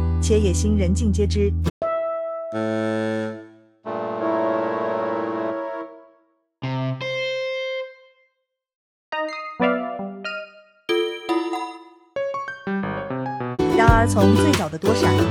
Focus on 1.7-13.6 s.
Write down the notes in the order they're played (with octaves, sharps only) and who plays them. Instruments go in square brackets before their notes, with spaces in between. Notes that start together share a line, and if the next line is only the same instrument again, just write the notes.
[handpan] E5
[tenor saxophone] A2
[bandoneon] G2 A#2 A3
[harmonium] E4 A#4 C#5
[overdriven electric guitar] C3
C5
[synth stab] D#4 D#5 A#5
D#6 C7
F#3 B3 B4 D5 E5 F5
G3
D#5 F6 D#7
[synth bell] F4 A4 D7 G7
E4 F4 F#5 B5 D#6
F#5 B5
[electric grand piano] C#5
C#6
G6
G3
G#1
C#5
C3
G#5
B2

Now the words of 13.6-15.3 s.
然而，从最早的多闪，